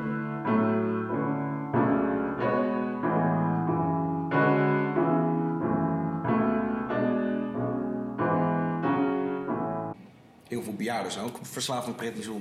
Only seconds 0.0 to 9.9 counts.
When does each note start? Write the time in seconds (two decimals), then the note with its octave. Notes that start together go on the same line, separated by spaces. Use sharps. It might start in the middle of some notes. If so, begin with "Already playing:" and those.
Already playing: D3 A3 E4 B4 E5
0.45 A2 F#3 A3
1.09 D3 A3 C#4 E4 B4
1.73 C#2 C#3 F#3 A3 D4
2.38 B2 G#3 B3 F#4 C#5
3.03 A1 A2 E3 G#3 B3
3.67 F#2 C#3 E3
4.31 D3 G#3 C#4 F#4 B4
4.95 C#3 E3 B3 E4
5.60 G#1 F#2 E3 A3
6.24 C#2 B2 A3
6.89 B2 G#3 D4
7.54 B1 B2 G#3 C#4
8.18 G#2 E3 B3
8.83 C#3 F#3 C#4 F#4
9.47 A1 A2 E3 A3 E4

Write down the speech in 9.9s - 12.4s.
Heel veel bejaarden zijn ook verslaafd aan prednison.